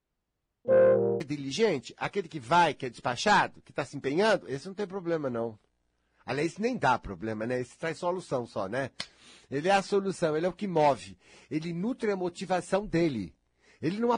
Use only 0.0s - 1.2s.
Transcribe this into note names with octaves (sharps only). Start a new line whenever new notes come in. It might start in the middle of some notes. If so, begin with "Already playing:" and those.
A#2 G3 A#3 C5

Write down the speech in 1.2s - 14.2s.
é diligente, aquele que vai, que é despachado, que está se empenhando, esse não tem problema, não. Aliás, nem dá problema, né? Esse traz solução só, né? Ele é a solução, ele é o que move. Ele nutre a motivação dele. Ele não